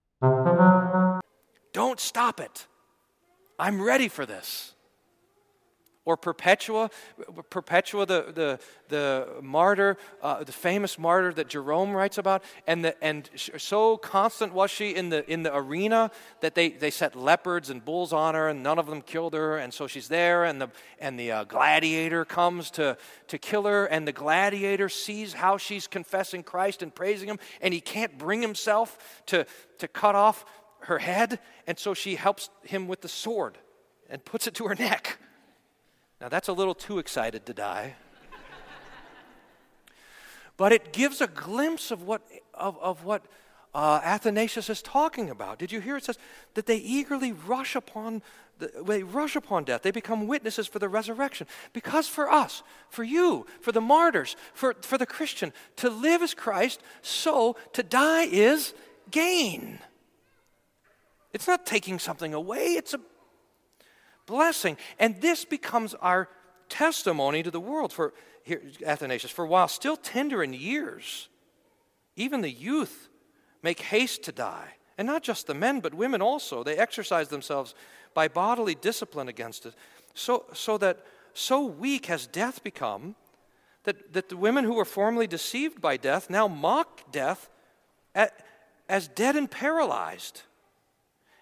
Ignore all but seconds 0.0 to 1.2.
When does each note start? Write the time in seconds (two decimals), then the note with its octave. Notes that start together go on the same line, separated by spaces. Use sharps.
0.22 C3
0.46 F3
0.58 F#3
0.93 F#3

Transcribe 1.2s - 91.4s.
Don't stop it. I'm ready for this. Or Perpetua, Perpetua, the, the, the martyr, uh, the famous martyr that Jerome writes about. And, the, and so constant was she in the, in the arena that they, they set leopards and bulls on her, and none of them killed her. And so she's there, and the, and the uh, gladiator comes to, to kill her. And the gladiator sees how she's confessing Christ and praising him, and he can't bring himself to, to cut off her head. And so she helps him with the sword and puts it to her neck. Now, that's a little too excited to die. but it gives a glimpse of what, of, of what uh, Athanasius is talking about. Did you hear it says that they eagerly rush upon the, they rush upon death. They become witnesses for the resurrection. Because for us, for you, for the martyrs, for, for the Christian, to live is Christ, so to die is gain. It's not taking something away, it's a blessing. And this becomes our testimony to the world. For here, Athanasius, for while still tender in years, even the youth make haste to die. And not just the men, but women also. They exercise themselves by bodily discipline against it. So, so that so weak has death become that, that the women who were formerly deceived by death now mock death at, as dead and paralyzed.